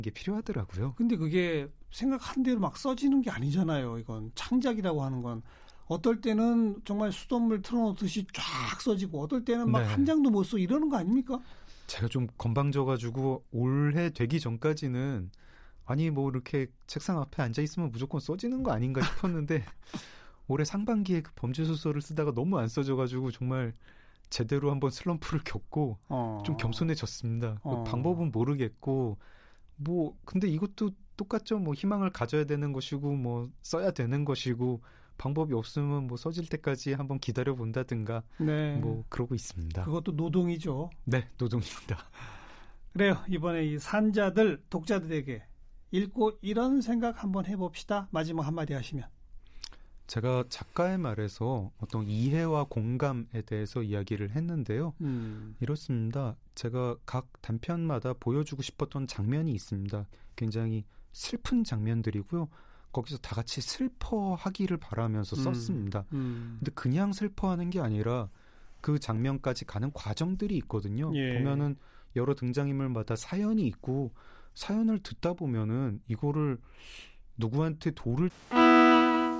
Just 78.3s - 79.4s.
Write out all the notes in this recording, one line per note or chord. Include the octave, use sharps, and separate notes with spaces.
B3 E4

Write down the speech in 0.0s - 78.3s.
게 필요하더라고요. 근데 그게 생각한 대로 막 써지는 게 아니잖아요. 이건 창작이라고 하는 건 어떨 때는 정말 수돗물 틀어놓듯이 쫙 써지고 어떨 때는 막한 네. 장도 못써 이러는 거 아닙니까? 제가 좀 건방져가지고 올해 되기 전까지는 아니 뭐 이렇게 책상 앞에 앉아 있으면 무조건 써지는 거 아닌가 싶었는데 올해 상반기에 그 범죄 소설을 쓰다가 너무 안 써져가지고 정말 제대로 한번 슬럼프를 겪고 어. 좀 겸손해졌습니다. 그 어. 그 방법은 모르겠고 뭐 근데 이것도 똑같죠. 뭐 희망을 가져야 되는 것이고 뭐 써야 되는 것이고 방법이 없으면 뭐 써질 때까지 한번 기다려 본다든가 네. 뭐 그러고 있습니다. 그것도 노동이죠. 네, 노동입니다. 그래요. 이번에 이 산자들 독자들에게 읽고 이런 생각 한번 해봅시다. 마지막 한마디 하시면. 제가 작가의 말에서 어떤 이해와 공감에 대해서 이야기를 했는데요. 음. 이렇습니다. 제가 각 단편마다 보여주고 싶었던 장면이 있습니다. 굉장히 슬픈 장면들이고요. 거기서 다 같이 슬퍼하기를 바라면서 음. 썼습니다. 음. 근데 그냥 슬퍼하는 게 아니라 그 장면까지 가는 과정들이 있거든요. 예. 보면은 여러 등장인물마다 사연이 있고 사연을 듣다 보면은 이거를 누구한테 돌을